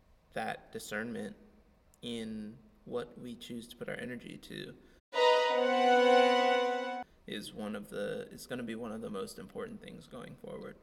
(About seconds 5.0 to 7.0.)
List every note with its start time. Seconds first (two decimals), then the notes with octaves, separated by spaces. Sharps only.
5.15 B4 D#5 A#5
5.53 B3 C4 F#5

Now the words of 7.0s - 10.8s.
is one of the is going to be one of the most important things going forward.